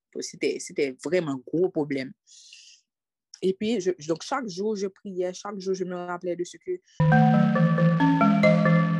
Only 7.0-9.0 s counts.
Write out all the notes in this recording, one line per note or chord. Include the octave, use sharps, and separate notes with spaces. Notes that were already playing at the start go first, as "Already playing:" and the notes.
Already playing: D#3
A3
F#3
E3
E3
C#4
G#3
E3 D#5
E3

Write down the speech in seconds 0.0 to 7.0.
C'était vraiment un gros problème. Et puis, donc, chaque jour, je priais, chaque jour, je me rappelais de ce que